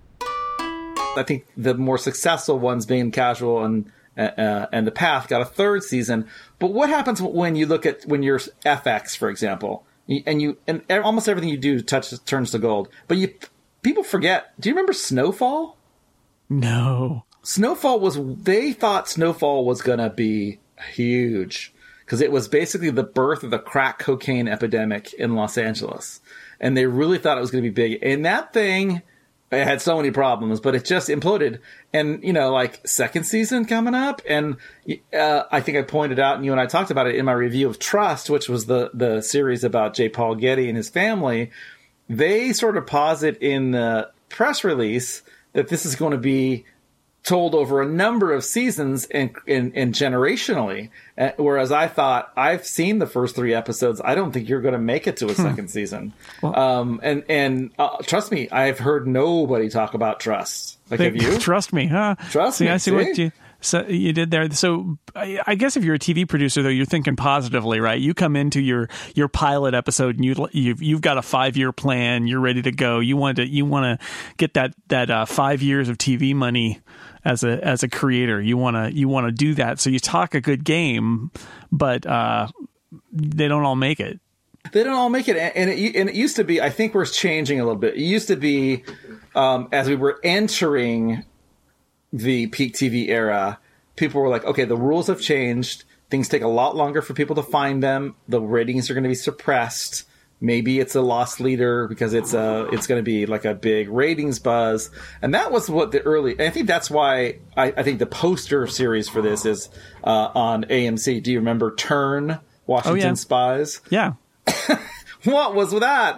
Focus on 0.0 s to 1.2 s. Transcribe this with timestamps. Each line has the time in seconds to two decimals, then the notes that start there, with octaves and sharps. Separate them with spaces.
0.21 B4
0.26 D5
0.59 E4
0.96 G#4 C#5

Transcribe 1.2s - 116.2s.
I think the more successful ones being Casual and, uh, and The Path got a third season. But what happens when you look at, when you're FX, for example? and you and almost everything you do touches turns to gold. But you people forget. Do you remember Snowfall? No. Snowfall was they thought Snowfall was gonna be huge because it was basically the birth of the crack cocaine epidemic in Los Angeles, and they really thought it was gonna be big. And that thing. It had so many problems, but it just imploded. And, you know, like second season coming up. And, uh, I think I pointed out and you and I talked about it in my review of Trust, which was the, the series about J. Paul Getty and his family. They sort of posit in the press release that this is going to be told over a number of seasons and, and, and generationally. Uh, whereas I thought I've seen the first three episodes. I don't think you're going to make it to a second season. um, and, and, uh, trust me, I've heard nobody talk about trust. Like, have you? Trust me, huh? Trust see, me, I see, see? what you so you did there. So I, guess if you're a TV producer, though, you're thinking positively, right? You come into your your pilot episode and you you've you've got a five year plan. You're ready to go. You want to you want to get that that uh, five years of TV money as a as a creator. You want to you want to do that. So you talk a good game, but uh, they don't all make it. They don't all make it, and it and it used to be. I think we're changing a little bit. It used to be um, as we were entering the peak TV era. People were like, "Okay, the rules have changed. Things take a lot longer for people to find them. The ratings are going to be suppressed. Maybe it's a loss leader because it's a it's going to be like a big ratings buzz." And that was what the early. And I think that's why I, I think the poster series for this is uh, on AMC. Do you remember Turn? Washington yeah. Spies. Yeah. what was that?